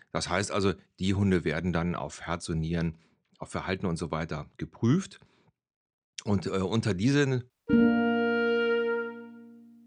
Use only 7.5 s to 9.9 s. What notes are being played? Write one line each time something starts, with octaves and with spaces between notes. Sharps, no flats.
A#3 D4 A#4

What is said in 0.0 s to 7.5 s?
Das heißt also, die Hunde werden dann auf Herz und Nieren, auf Verhalten und so weiter geprüft. Und äh, unter diese,